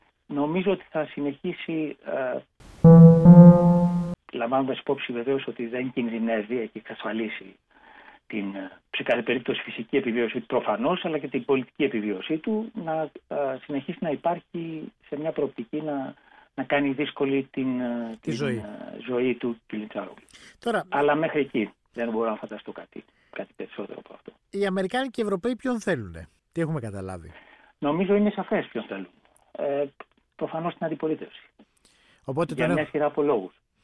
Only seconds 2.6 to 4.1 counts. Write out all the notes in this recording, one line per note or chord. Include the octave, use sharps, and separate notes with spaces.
E3
F3